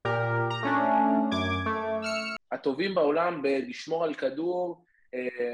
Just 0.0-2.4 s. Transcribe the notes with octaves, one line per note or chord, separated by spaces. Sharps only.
A#2 G4 A#4
A#5
A3 C#4 D4
F#2 D6 G#6
A3
E6 F6 C#7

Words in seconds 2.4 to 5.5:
הטובים בעולם בלשמור על כדור, אה,